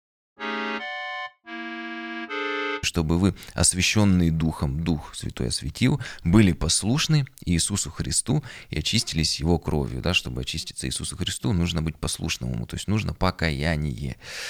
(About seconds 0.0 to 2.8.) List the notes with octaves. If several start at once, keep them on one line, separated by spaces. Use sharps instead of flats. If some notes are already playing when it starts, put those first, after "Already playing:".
A3 C#4 D#4 G4 G#4 C#5
D5 F#5 C6
A#3 E4
D4 G#4 A4 C5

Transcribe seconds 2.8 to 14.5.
чтобы вы, освященные Духом, Дух Святой осветил, были послушны Иисусу Христу и очистились Его кровью, да, чтобы очиститься Иисусу Христу, нужно быть послушным Ему, то есть нужно покаяние.